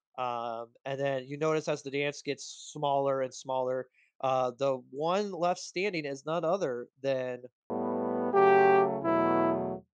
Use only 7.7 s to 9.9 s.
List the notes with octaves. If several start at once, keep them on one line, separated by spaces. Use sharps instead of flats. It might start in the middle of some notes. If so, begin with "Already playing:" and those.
Already playing: A2 G3 B3
C#3 F#3 A3 G4
E2 B2 F#3 A3 E4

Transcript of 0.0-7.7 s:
um, and then you notice as the dance gets smaller and smaller, uh, the one left standing is none other than